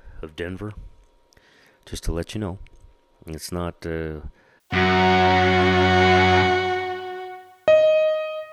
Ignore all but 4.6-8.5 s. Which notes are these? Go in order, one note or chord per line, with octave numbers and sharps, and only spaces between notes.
F#2 F#4
D#5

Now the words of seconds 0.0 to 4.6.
of Denver just to let you know, it's not uh,